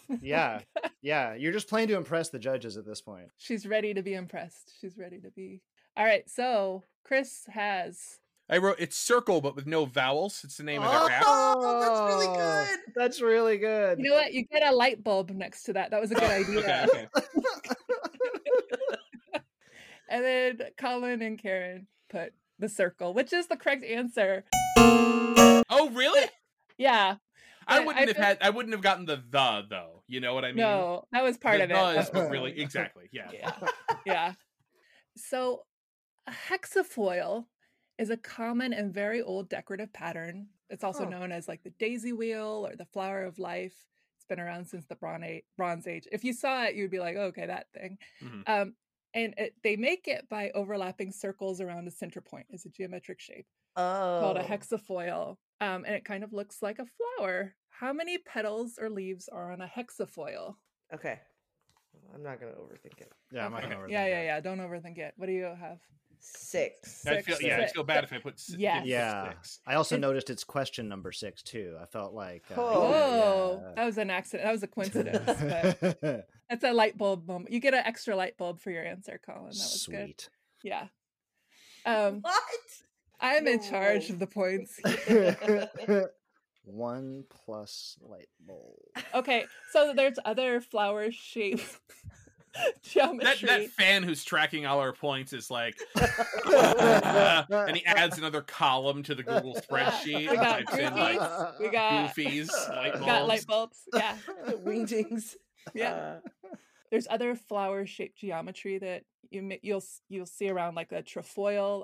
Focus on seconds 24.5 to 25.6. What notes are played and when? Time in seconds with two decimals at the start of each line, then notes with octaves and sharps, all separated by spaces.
24.53 F#5
24.76 A#3 B3 F4 A4
25.37 A#3 E4 C#5 D5 F#5 A#5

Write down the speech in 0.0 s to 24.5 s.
Yeah. yeah, you're just playing to impress the judges at this point. She's ready to be impressed. She's ready to be. All right. So Chris has. I wrote it's circle, but with no vowels. It's the name of the oh, rap. Oh, that's really oh. good. That's really good. You know what? You get a light bulb next to that. That was a good idea. Okay. Okay. And then Colin and Karen put the circle, which is the correct answer.